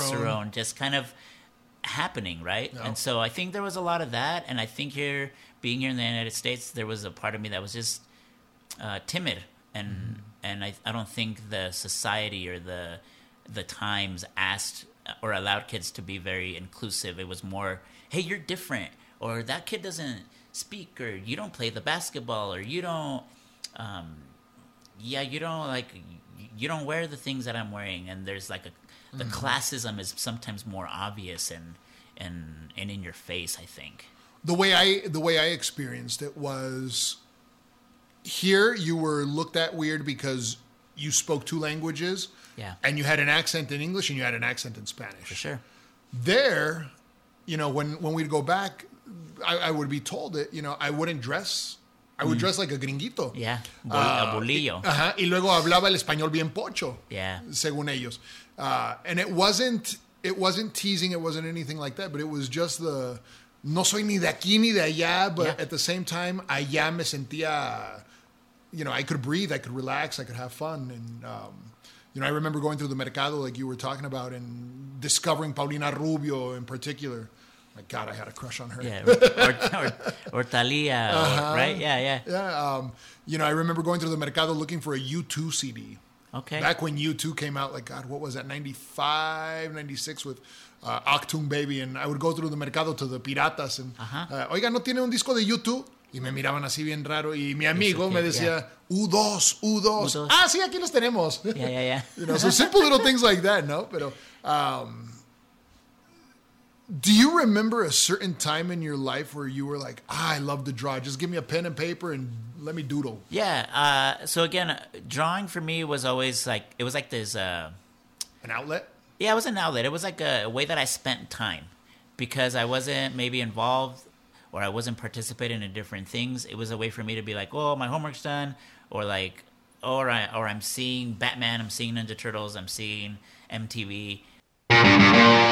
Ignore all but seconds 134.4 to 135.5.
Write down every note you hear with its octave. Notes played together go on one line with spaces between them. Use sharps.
A#2
G2
G2
A#2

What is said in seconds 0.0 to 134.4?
testosterone just kind of happening, right? Yeah. And so I think there was a lot of that. And I think here, being here in the United States, there was a part of me that was just uh, timid, and and I, I don't think the society or the the times asked or allowed kids to be very inclusive. It was more, hey, you're different, or that kid doesn't speak, or you don't play the basketball, or you don't. Um, yeah, you don't like you don't wear the things that I'm wearing, and there's like a the classism is sometimes more obvious and and and in your face. I think. the way I the way I experienced it was here you were looked at weird because you spoke two languages Yeah. and you had an accent in English and you had an accent in Spanish. For sure. There, you know, when when we'd go back, I, I would be told that you know I wouldn't dress. I would dress like a gringuito. Mm. Yeah. Bol- a bolillo. Ajá, y luego hablaba el español bien pocho. Yeah. Según ellos. Uh, and it wasn't it wasn't teasing, it wasn't anything like that, but it was just the no soy ni de aquí ni de allá, but Yeah. at the same time allá me sentía you know, I could breathe, I could relax, I could have fun and um, you know, I remember going through the mercado like you were talking about and discovering Paulina Rubio in particular. My God, I had a crush on her. Yeah, or, or, or Thalia, or- right? Yeah, yeah. Yeah, um, you know, I remember going through the mercado looking for a U2 CD. Okay. Back when U2 came out, like, God, what was that, 95, 96 with uh, Achtung Baby. And I would go through the mercado to the piratas and, uh, oiga, ¿no tiene un disco de U2? Y me miraban así bien raro. Y mi amigo me decía, U2, U2. U2. Ah, sí, aquí los tenemos. Yeah, yeah, yeah. you know, so simple little things like that, no? Pero, um, do you remember a certain time in your life where you were like, ah, I love to draw. Just give me a pen and paper and let me doodle. Yeah. Uh, so again, drawing for me was always like it was like this. Uh, An outlet? Yeah, it was an outlet. It was like a, way that I spent time because I wasn't maybe involved or I wasn't participating in different things. It was a way for me to be like, oh, my homework's done, or like, or I or I'm seeing Batman, I'm seeing Ninja Turtles, I'm seeing MTV.